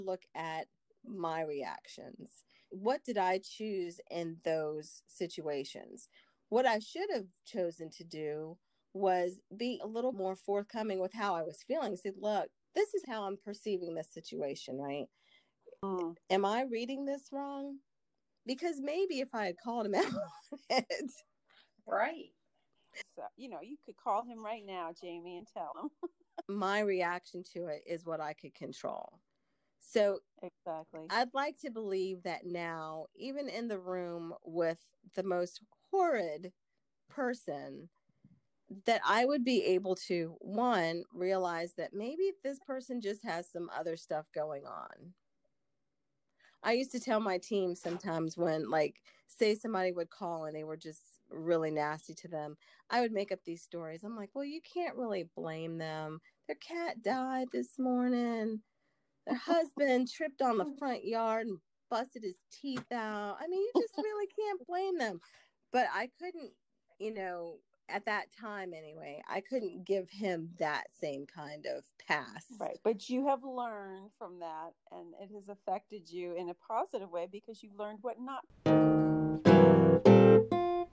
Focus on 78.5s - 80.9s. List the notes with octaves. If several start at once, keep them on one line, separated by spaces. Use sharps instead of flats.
D2 D#3
G2 C3 E3 F#3 G3 A#3
A#2 G3 C4 A4
F4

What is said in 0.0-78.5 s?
look at my reactions. What did I choose in those situations? What I should have chosen to do was be a little more forthcoming with how I was feeling. Said, look, this is how I'm perceiving this situation, right? Mm. Am I reading this wrong? Because maybe if I had called him out on it, right? So, you know, you could call him right now, Jamie, and tell him. my reaction to it is what I could control. So exactly. I'd like to believe that now, even in the room with the most horrid person, that I would be able to one realize that maybe this person just has some other stuff going on. I used to tell my team sometimes when, like, say somebody would call and they were just really nasty to them, I would make up these stories. I'm like, well, you can't really blame them. Their cat died this morning. Their husband tripped on the front yard and busted his teeth out. I mean, you just really can't blame them. But I couldn't, you know, at that time anyway, I couldn't give him that same kind of pass. Right. But you have learned from that and it has affected you in a positive way because you've learned what not